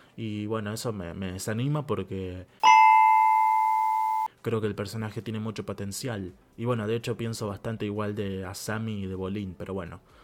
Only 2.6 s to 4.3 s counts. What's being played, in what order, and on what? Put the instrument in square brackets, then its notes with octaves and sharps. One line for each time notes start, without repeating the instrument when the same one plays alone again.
[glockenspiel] A5 B5 C7